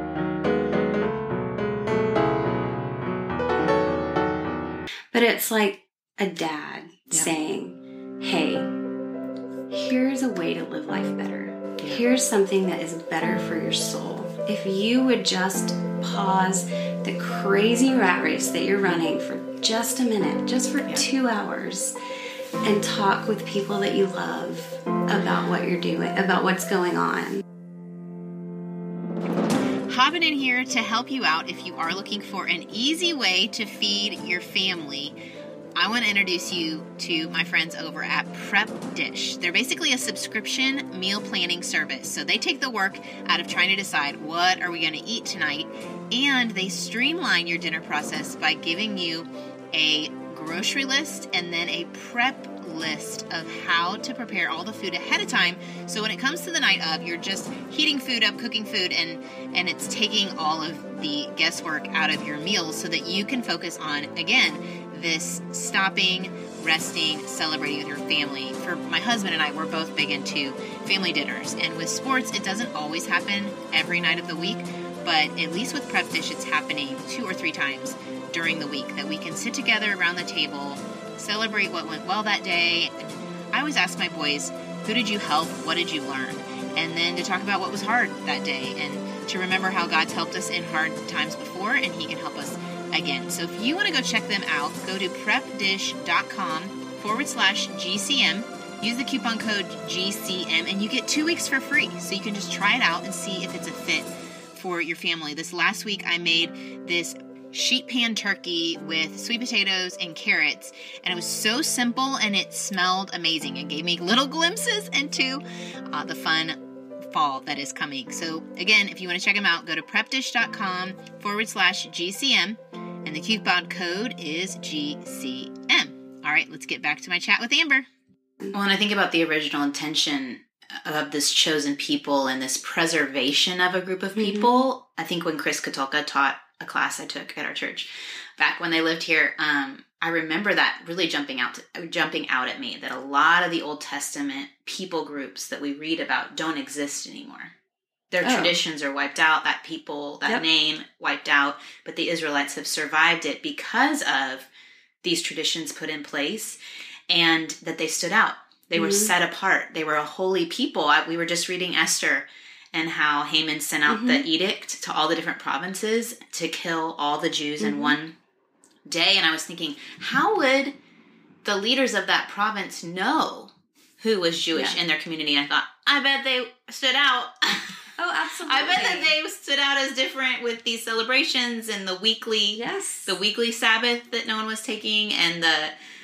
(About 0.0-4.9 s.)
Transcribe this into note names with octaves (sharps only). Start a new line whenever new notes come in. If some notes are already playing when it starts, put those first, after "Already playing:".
Already playing: D#2 D#3 F#3
D#3 F#3
D#2 G#3 B3
D#3 F#3 G#3 B3
G#3
C#2 A3
B2 F#3
C#2 G#3
B2 F#3 A3
C#2 E4 G#4
B2 F#3
C#2
B2 F#3
E2
B4
F#4 A4
D#3 F#3
A4 C#5
E2
D#3 F#3 F#4 A4
E2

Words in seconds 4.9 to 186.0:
but it's like a dad Yeah. saying, hey, here's a way to live life better. Yeah. Here's something that is better for your soul. If you would just pause the crazy rat race that you're running for just a minute, just for Yeah. two hours, and talk with people that you love about what you're doing, about what's going on. Hopping in here to help you out if you are looking for an easy way to feed your family. I want to introduce you to my friends over at Prep Dish. They're basically a subscription meal planning service. So they take the work out of trying to decide what are we going to eat tonight and they streamline your dinner process by giving you a grocery list and then a prep list of how to prepare all the food ahead of time. So when it comes to the night of you're just heating food up cooking food and and it's taking all of the guesswork out of your meals so that you can focus on again this stopping resting celebrating with your family. For my husband and i we're both big into family dinners. And with sports it doesn't always happen every night of the week but at least with prep dish it's happening two or three times during the week that we can sit together around the table celebrate what went well that day. I always ask my boys, who did you help? What did you learn? And then to talk about what was hard that day and to remember how God's helped us in hard times before and He can help us again. So if you want to go check them out, go to prepdish.com forward slash GCM. Use the coupon code GCM and you get two weeks for free. So you can just try it out and see if it's a fit for your family. This last week, I made this sheet pan turkey with sweet potatoes and carrots, and it was so simple and it smelled amazing. It gave me little glimpses into uh, the fun fall that is coming. So, again, if you want to check them out, go to prepdish.com forward slash GCM, and the coupon code is GCM. All right, let's get back to my chat with Amber. Well, and I think about the original intention of this chosen people and this preservation of a group of people. I think when Chris Katulka taught a class I took at our church back when they lived here, um, I remember that really jumping out to, jumping out at me that a lot of the Old Testament people groups that we read about don't exist anymore. Their Oh. traditions are wiped out. That people, that Yep. name wiped out. But the Israelites have survived it because of these traditions put in place, and that they stood out. They were Mhm. set apart. They were a holy people. We were just reading Esther and how Haman sent out the edict to all the different provinces to kill all the Jews in Mhm. one day. And I was thinking, how would the leaders of that province know who was Jewish Yeah. in their community? And I thought, I bet they stood out. Oh, absolutely. I bet that they stood out as different with these celebrations and the weekly Yes. the weekly Sabbath that no one was taking and the